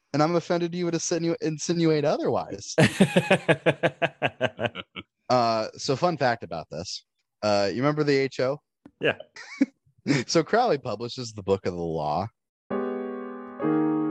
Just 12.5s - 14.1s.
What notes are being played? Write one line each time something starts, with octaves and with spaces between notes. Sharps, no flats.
G#3 B3 G4 C#5
D#3 A#3 D#4 G#4 C#5